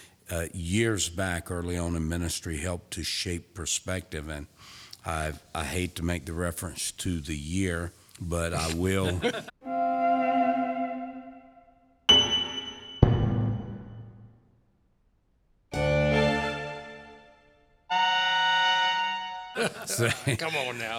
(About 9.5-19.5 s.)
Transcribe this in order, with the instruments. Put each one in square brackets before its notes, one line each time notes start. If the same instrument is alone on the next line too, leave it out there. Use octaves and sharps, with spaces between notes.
[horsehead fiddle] C4 F5
[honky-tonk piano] F#7
[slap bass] A2 G3 B3
[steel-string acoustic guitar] D2 F#5 [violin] D4
[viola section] A4 F5 A5
[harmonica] F#5 A#5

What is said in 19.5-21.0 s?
say. Come on now.